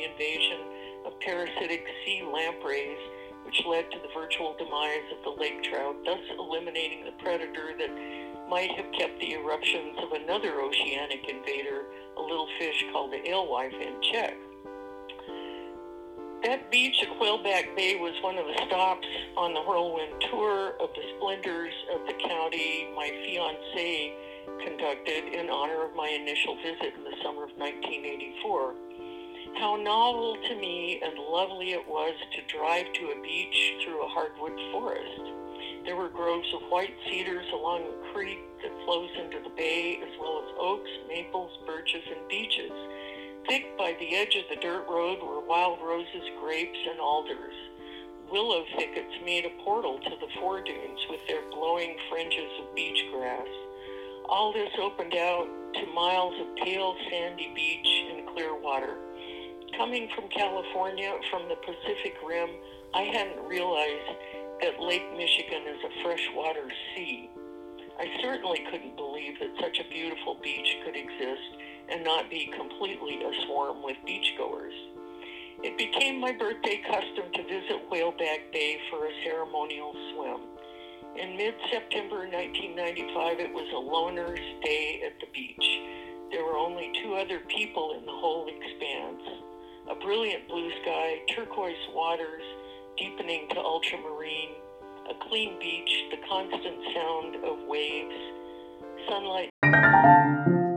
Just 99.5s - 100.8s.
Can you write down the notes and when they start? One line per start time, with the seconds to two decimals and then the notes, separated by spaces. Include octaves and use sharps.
99.63 D3 A#6 D7
99.73 G6 A#6
99.83 D3 F6 A6
99.93 G5 A#5
100.04 D3 F5 A5
100.25 D3
100.46 F3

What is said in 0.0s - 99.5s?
invasion of parasitic sea lampreys, which led to the virtual demise of the lake trout, thus eliminating the predator that might have kept the eruptions of another oceanic invader, a little fish called the alewife, in check. That beach at Whaleback Bay was one of the stops on the whirlwind tour of the splendors of the county my fiance conducted in honor of my initial visit in the summer of 1984. How novel to me and lovely it was to drive to a beach through a hardwood forest. There were groves of white cedars along a creek that flows into the bay, as well as oaks, maples, birches, and beeches. Thick by the edge of the dirt road were wild roses, grapes, and alders. Willow thickets made a portal to the foredunes with their glowing fringes of beach grass. All this opened out to miles of pale sandy beach and clear water. Coming from California, from the Pacific Rim, I hadn't realized that Lake Michigan is a freshwater sea. I certainly couldn't believe that such a beautiful beach could exist and not be completely aswarm with beachgoers. It became my birthday custom to visit Whaleback Bay for a ceremonial swim. In mid-September 1995, it was a loner's day at the beach. There were only two other people in the whole expanse a brilliant blue sky, turquoise waters deepening to ultramarine, a clean beach, the constant sound of waves, sunlight